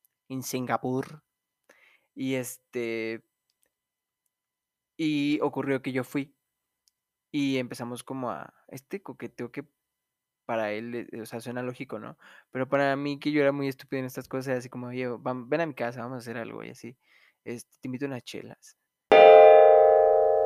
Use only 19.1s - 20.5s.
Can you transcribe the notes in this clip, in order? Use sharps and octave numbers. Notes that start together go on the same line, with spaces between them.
A4 A#4 C5 D#5 F5 G5